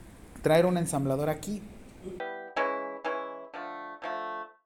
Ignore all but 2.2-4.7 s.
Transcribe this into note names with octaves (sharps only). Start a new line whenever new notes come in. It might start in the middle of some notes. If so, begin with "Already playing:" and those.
Already playing: G3 B3 E4 G4
E3 G#3 C#4 E4
E3 G#3 C#4 E4
D3 F3 A3
D3 F3 A3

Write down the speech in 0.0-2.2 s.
traer un ensamblador aquí